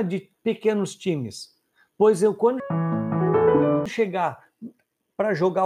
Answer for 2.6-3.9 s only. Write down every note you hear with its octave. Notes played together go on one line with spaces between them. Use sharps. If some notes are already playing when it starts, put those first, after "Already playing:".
Already playing: C#5
E3
A2
E3
F#4
G#4
E2 A4
B4
D3
D5